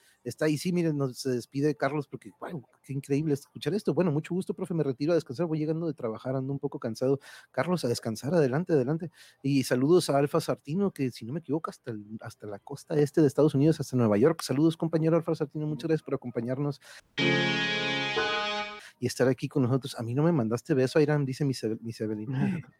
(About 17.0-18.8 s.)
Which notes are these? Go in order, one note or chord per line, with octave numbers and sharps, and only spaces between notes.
C#3 F3 G#3 A3
G#4 C6 F#6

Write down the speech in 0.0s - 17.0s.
está ahí. Sí, miren, nos se despide Carlos porque, wow, qué increíble escuchar esto. Bueno, mucho gusto, profe, me retiro a descansar, voy llegando de trabajar, ando un poco cansado. Carlos, a descansar, adelante, adelante. Y saludos a Alfa Sartino, que si no me equivoco, hasta, hasta la costa este de Estados Unidos, hasta Nueva York. Saludos, compañero Alfa Sartino, muchas gracias por acompañarnos